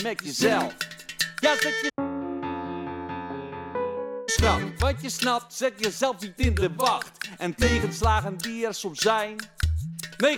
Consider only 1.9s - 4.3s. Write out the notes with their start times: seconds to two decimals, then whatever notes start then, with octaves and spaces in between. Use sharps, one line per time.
1.98 F2 C#4
2.21 F3
2.43 F2
2.65 F3
2.86 F2
3.09 F2
3.30 C#3
3.52 F2
3.74 G#3 B4
3.97 C#4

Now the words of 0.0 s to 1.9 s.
met jezelf. Ja, zet je